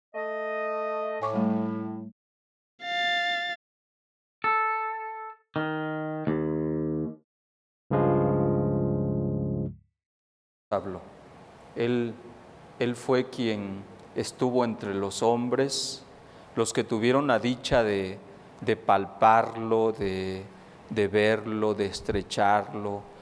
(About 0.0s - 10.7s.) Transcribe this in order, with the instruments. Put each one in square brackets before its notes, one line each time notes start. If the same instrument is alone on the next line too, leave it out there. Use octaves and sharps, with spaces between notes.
[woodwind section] A3 D#5
[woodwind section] A2 [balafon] G#5 C#6 D6
[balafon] G3 A3
[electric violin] F5 A6
[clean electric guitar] A4
D#3
D#2
[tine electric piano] C#2 G2 C#3 F3 G#3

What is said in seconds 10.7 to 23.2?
habló. Él, él fue quien estuvo entre los hombres, los que tuvieron la dicha de, de palparlo, de, de verlo, de estrecharlo.